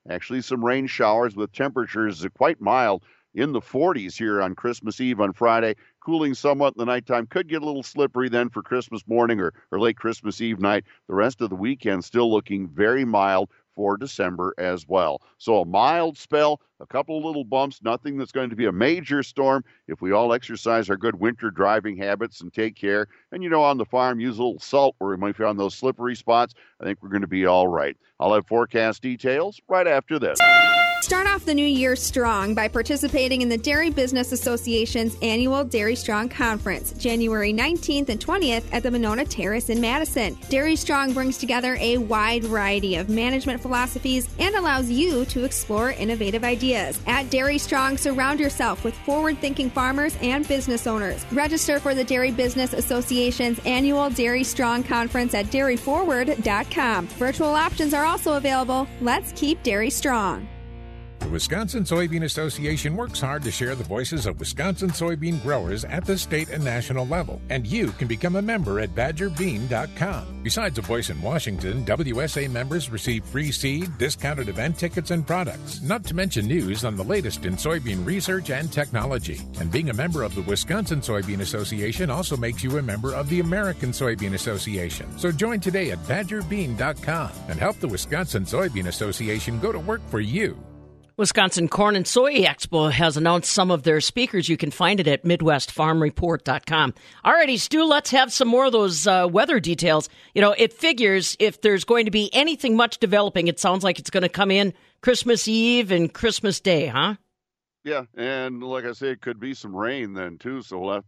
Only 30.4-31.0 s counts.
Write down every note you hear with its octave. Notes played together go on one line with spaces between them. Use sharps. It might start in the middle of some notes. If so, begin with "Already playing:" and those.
Already playing: F5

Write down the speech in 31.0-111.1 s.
Start off the new year strong by participating in the Dairy Business Association's annual Dairy Strong Conference, January 19th and 20th at the Monona Terrace in Madison. Dairy Strong brings together a wide variety of management philosophies and allows you to explore innovative ideas. At Dairy Strong, surround yourself with forward thinking farmers and business owners. Register for the Dairy Business Association's annual Dairy Strong Conference at dairyforward.com. Virtual options are also available. Let's keep dairy strong. The Wisconsin Soybean Association works hard to share the voices of Wisconsin soybean growers at the state and national level, and you can become a member at badgerbean.com. Besides a voice in Washington, WSA members receive free seed, discounted event tickets, and products, not to mention news on the latest in soybean research and technology. And being a member of the Wisconsin Soybean Association also makes you a member of the American Soybean Association. So join today at badgerbean.com and help the Wisconsin Soybean Association go to work for you. Wisconsin Corn and Soy Expo has announced some of their speakers. You can find it at MidwestFarmReport.com. Alrighty, Stu, let's have some more of those uh, weather details. You know, it figures if there's going to be anything much developing, it sounds like it's going to come in Christmas Eve and Christmas Day, huh? Yeah, and like I say, it could be some rain then too, so we'll have